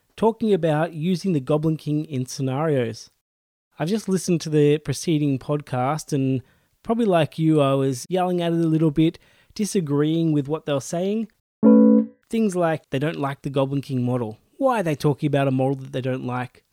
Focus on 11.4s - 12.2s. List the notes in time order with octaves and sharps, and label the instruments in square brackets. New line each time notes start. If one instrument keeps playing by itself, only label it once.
[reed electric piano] A3 C#4 B4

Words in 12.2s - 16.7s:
Things like they don't like the Goblin King model. Why are they talking about a model that they don't like?